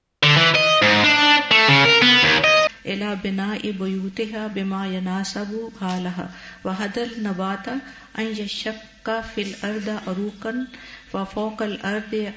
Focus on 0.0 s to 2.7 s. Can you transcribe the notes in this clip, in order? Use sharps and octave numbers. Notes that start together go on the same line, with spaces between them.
D3
E3
D#5
G#2
D4
A3
C#3
A#4
B3
D#2
D#5